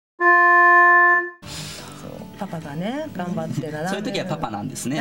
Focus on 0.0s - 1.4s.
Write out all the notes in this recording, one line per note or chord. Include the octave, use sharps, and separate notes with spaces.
F4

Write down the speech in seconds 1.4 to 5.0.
パパがね頑張って並んでそういう時はパパなんですね。